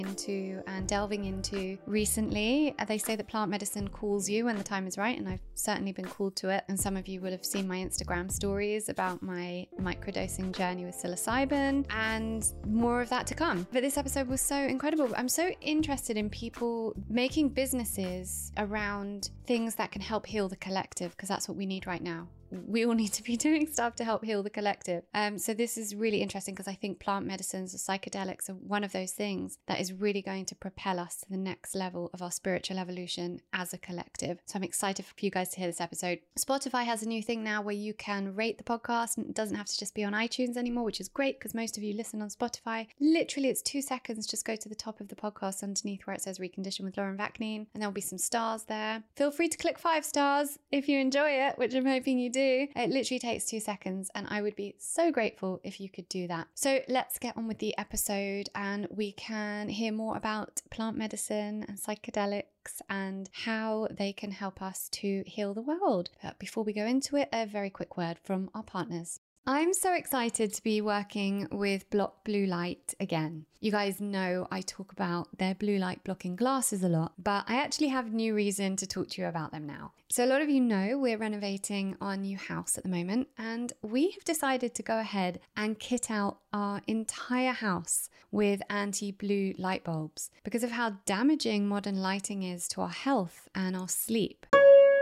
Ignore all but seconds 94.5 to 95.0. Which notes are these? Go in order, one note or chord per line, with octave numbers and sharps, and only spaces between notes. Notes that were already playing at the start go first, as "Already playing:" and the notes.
C#5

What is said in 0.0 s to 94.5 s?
into and delving into recently. They say that plant medicine calls you when the time is right, and I've certainly been called to it. And some of you will have seen my Instagram stories about my microdosing journey with psilocybin, and more of that to come. But this episode was so incredible. I'm so interested in people making businesses around things that can help heal the collective because that's what we need right now we all need to be doing stuff to help heal the collective. Um, so this is really interesting because I think plant medicines or psychedelics are one of those things that is really going to propel us to the next level of our spiritual evolution as a collective. So I'm excited for you guys to hear this episode. Spotify has a new thing now where you can rate the podcast and it doesn't have to just be on iTunes anymore, which is great because most of you listen on Spotify. Literally, it's two seconds. Just go to the top of the podcast underneath where it says Recondition with Lauren Vaknin, and there'll be some stars there. Feel free to click five stars if you enjoy it, which I'm hoping you do do. It literally takes two seconds, and I would be so grateful if you could do that. So let's get on with the episode, and we can hear more about plant medicine and psychedelics and how they can help us to heal the world. But before we go into it, a very quick word from our partners. I'm so excited to be working with Block Blue Light again. You guys know I talk about their blue light blocking glasses a lot, but I actually have new reason to talk to you about them now. So, a lot of you know we're renovating our new house at the moment, and we have decided to go ahead and kit out our entire house with anti blue light bulbs because of how damaging modern lighting is to our health and our sleep.